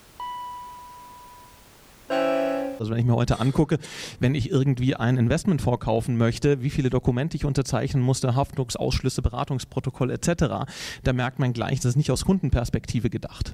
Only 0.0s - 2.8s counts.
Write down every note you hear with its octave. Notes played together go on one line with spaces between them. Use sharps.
B5
E3 C#4 C5 E5 G5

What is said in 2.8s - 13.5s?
Also wenn ich mir heute angucke, wenn ich irgendwie ein Investment vorkaufen möchte, wie viele Dokumente ich unterzeichnen musste, Haftungsausschlüsse, Beratungsprotokoll etc., da merkt man gleich, das ist nicht aus Kundenperspektive gedacht.